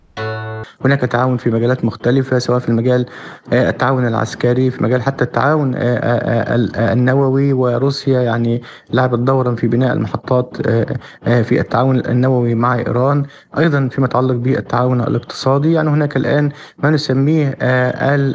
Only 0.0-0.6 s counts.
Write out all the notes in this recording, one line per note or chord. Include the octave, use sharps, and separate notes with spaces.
A2 F#4